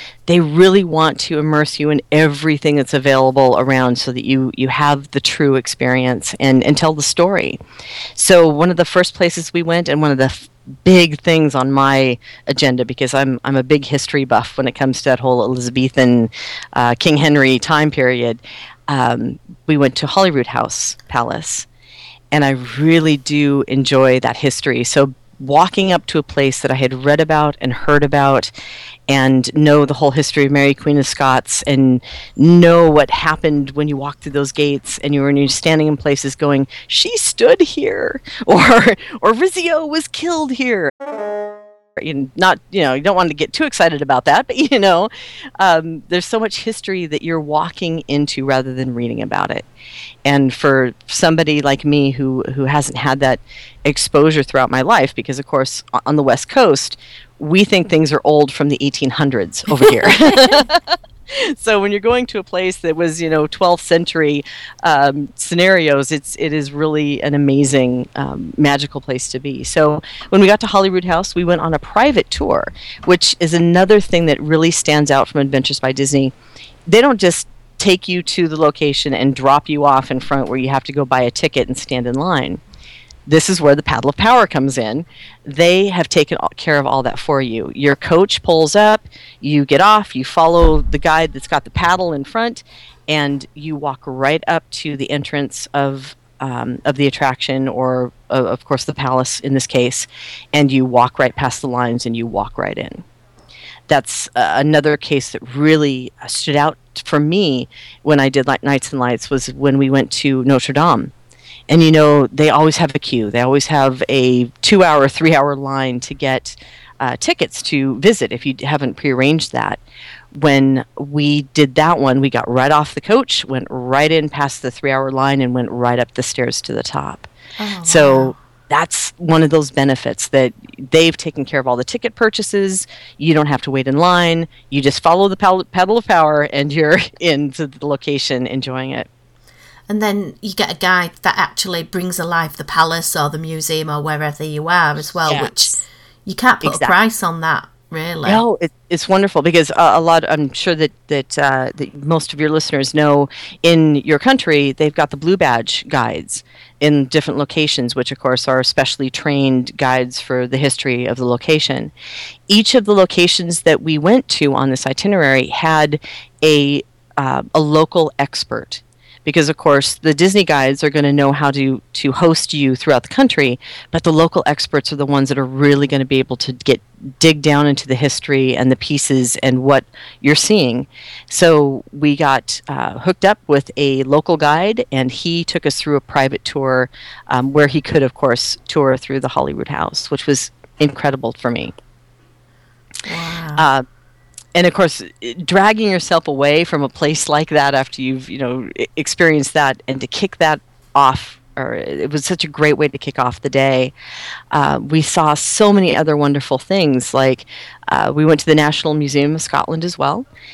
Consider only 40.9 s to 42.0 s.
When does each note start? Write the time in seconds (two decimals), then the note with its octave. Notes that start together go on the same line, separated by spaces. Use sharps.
41.00 C#4
41.06 D4
41.12 A3
41.17 G#3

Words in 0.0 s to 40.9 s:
they really want to immerse you in everything that's available around so that you, you have the true experience and, and tell the story. So, one of the first places we went, and one of the f- big things on my agenda because I'm I'm a big history buff when it comes to that whole Elizabethan uh, King Henry time period. Um, we went to Holyrood House Palace, and I really do enjoy that history. So walking up to a place that I had read about and heard about and know the whole history of Mary Queen of Scots and know what happened when you walked through those gates and you were you're standing in places going, she stood here or or Rizzio was killed here.